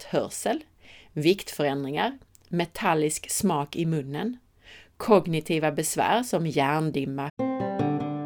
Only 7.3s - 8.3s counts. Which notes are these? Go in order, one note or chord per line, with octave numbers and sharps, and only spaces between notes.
C4
G3
D3
D3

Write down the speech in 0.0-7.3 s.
hörsel, viktförändringar, metallisk smak i munnen, kognitiva besvär som hjärndimma,